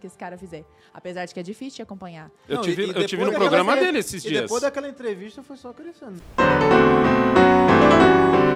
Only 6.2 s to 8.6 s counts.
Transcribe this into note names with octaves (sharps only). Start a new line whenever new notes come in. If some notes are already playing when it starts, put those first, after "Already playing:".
E2 D3 F#3 B3 C5
B4
A4
E2 D3 A3 C4 F#4
B2 A3 C4
F#2 F#3 B3 F#4
G2 E3 A3 C4
D4
E4
F#2 E3 G3 F#4
D3 G3 C4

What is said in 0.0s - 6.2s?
que esse cara fizer. Apesar de que é difícil de acompanhar. Eu Não, tive, e- e eu tive no programa dele esses E dias. depois daquela entrevista foi só crescendo, né?